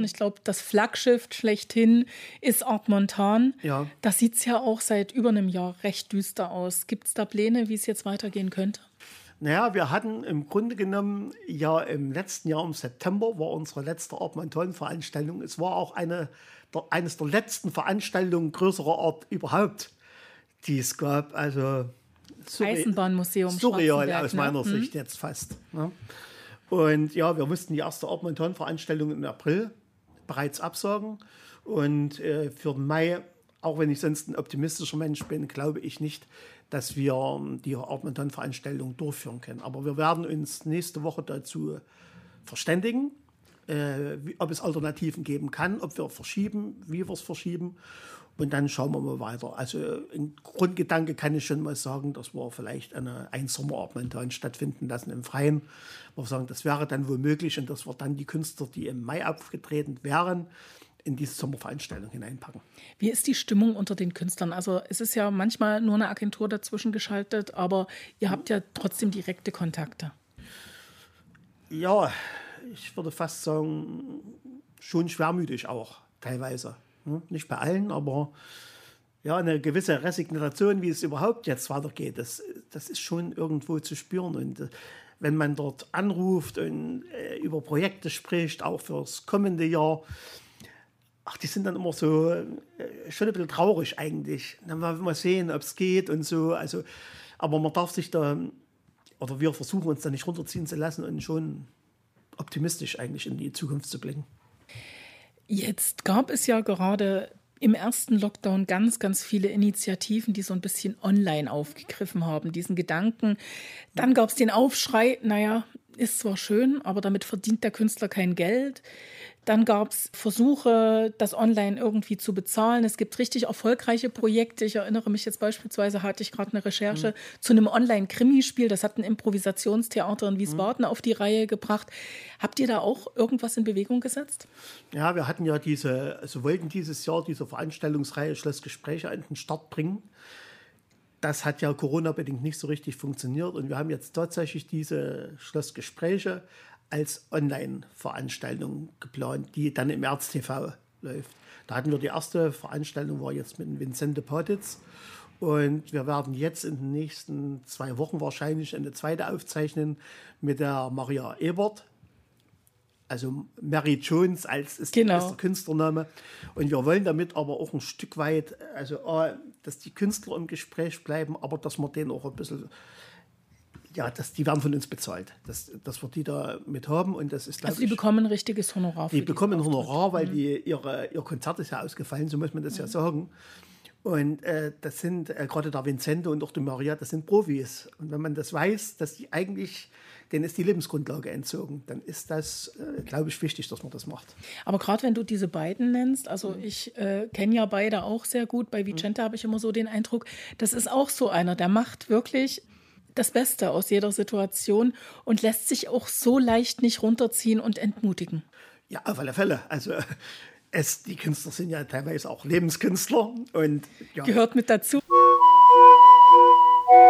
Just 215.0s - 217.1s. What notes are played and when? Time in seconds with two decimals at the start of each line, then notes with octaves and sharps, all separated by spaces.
215.11 F4 B4 C#6
215.41 B5
215.70 F4 B4
216.29 F4 B4
216.89 F4 B4 F#5